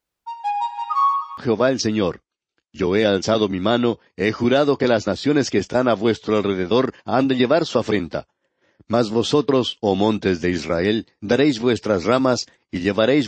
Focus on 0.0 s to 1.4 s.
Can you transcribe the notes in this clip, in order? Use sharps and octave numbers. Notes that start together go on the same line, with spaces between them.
A#5
G#5
A#5
A#5
D#6
C#6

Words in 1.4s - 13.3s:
Jehová el Señor. Yo he alzado mi mano, he jurado que las naciones que están a vuestro alrededor han de llevar su afrenta. Mas vosotros, oh montes de Israel, daréis vuestras ramas y llevaréis